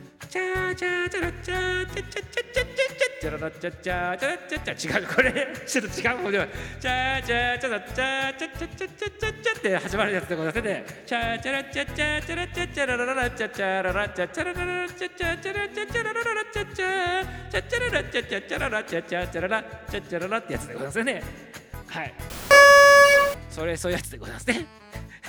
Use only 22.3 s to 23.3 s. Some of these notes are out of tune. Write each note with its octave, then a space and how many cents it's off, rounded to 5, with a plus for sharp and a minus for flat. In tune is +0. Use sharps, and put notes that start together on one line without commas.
C#5 +35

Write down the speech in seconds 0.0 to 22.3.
チャーチャーチャラチャーチャチャチャチャチャチャチャララチャチャチャラチャチャ違うこれちょっと違う方でチャーチャーチャラチャチャチャチャチャチャチャって始まるやつでございますねチャーチャラチャチャチャラチャチャラララチャチャララチャチャラララチャチャチャラチャチャラララチャチャチャチャララチャチャチャララチャチャチャララチャチャララってやつでございますねはい。